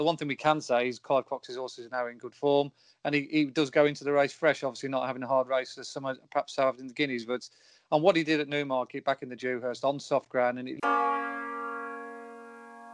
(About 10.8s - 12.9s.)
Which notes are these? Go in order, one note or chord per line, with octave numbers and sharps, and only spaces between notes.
A#3 C#4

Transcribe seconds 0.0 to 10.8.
The one thing we can say is Clive Cox's horse is now in good form, and he, he does go into the race fresh. Obviously, not having a hard race as some perhaps have in the Guineas, but on what he did at Newmarket back in the Dewhurst on soft ground, and it